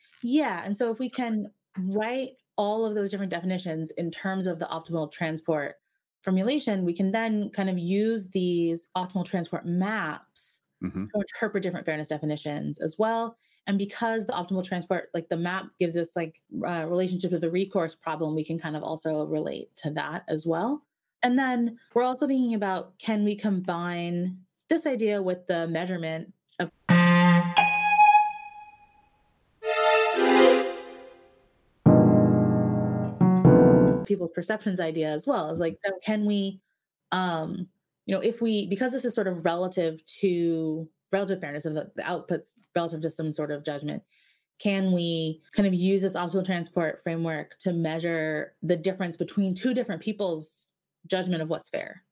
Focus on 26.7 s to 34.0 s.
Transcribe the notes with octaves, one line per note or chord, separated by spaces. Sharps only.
F3
G#5
A4 D#5 F5 A5 E6
C4 F4 G4 G#4 B4 C5
G2 B2 D#3 F3 G#3
F#3
D2 C3 D#3 F3 F#3 B3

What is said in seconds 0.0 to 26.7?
Yeah. And so if we can write all of those different definitions in terms of the optimal transport formulation, we can then kind of use these optimal transport maps mm-hmm. to interpret different fairness definitions as well. And because the optimal transport, like the map gives us like uh, relationship to the recourse problem, we can kind of also relate to that as well. And then we're also thinking about can we combine this idea with the measurement of